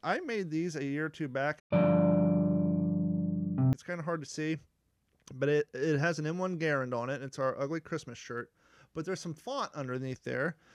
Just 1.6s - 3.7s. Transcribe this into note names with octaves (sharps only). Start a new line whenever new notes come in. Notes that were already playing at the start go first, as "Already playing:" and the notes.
G2 D3 F3 D5
C3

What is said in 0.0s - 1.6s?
I made these a year or two back.